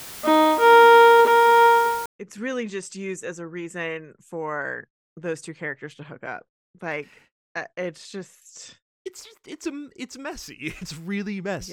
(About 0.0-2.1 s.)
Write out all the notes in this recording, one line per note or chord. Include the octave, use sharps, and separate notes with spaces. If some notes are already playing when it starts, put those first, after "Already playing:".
D#4
A#4
A#4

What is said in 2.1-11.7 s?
it's really just used as a reason for those two characters to hook up. Like uh, it's just It's just it's a it's messy. It's really messy.